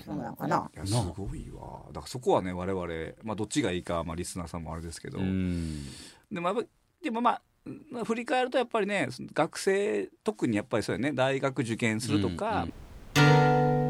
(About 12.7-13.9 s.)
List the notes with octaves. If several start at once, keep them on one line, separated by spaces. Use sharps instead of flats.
D3 B3 A#4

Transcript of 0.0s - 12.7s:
そうなのかな？いやすごいわ。だからそこはね我々、まあ、どっちがいいかはまあリスナーさんもあれですけど、うん。でもやっぱでもまあまあ振り返るとやっぱりね学生特にやっぱりそうよね。大学受験するとうんうんかうん。